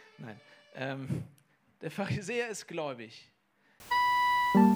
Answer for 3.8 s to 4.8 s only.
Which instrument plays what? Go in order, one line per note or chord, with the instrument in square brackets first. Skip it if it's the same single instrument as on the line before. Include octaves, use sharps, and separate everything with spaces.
[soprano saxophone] B5
[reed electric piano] G3 A#3 A5